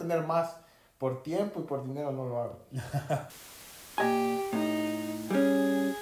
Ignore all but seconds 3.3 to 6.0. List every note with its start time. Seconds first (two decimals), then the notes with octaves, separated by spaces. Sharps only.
3.98 A#2 G4 D#5 G#5
4.53 A2 D#4
5.31 G3 C#4 G#4